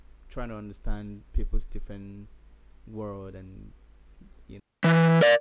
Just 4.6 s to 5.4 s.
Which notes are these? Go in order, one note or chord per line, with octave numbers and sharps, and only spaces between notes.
E3
A#4 D5